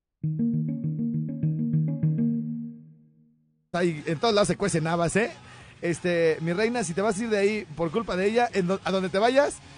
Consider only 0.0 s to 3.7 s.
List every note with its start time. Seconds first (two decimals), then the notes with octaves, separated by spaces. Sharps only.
0.23 D#3
0.39 A#3
0.53 D#3
0.68 C#4
0.84 D#3
0.99 A#3
1.14 D#3
1.29 C#4
1.43 D#3
1.59 A#3
1.73 D#3
1.88 C#4
2.03 D#3
2.18 A#3